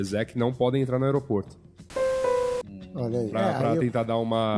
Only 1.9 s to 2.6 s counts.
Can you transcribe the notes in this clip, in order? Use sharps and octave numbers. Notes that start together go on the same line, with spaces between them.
C5
B4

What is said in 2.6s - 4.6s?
Olha aí. Pra, É, pra aí eu- tentar dar uma.